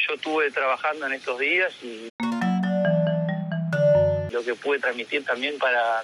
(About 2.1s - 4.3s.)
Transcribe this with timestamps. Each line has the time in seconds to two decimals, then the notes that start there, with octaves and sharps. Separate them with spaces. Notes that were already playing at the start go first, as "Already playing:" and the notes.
2.20 A#3 F#4
2.32 F4
2.41 F#3 E4
2.63 F#3 D4
2.85 E3
3.07 E3
3.29 G3
3.52 E3
3.73 D3 D4
3.95 F#2